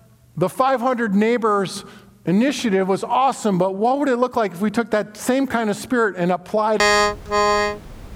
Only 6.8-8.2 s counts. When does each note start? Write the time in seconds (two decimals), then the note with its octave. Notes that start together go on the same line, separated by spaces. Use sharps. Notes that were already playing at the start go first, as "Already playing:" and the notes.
Already playing: G#3
7.28 G#3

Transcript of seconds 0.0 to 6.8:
The 500 Neighbors initiative was awesome, but what would it look like if we took that same kind of spirit and applied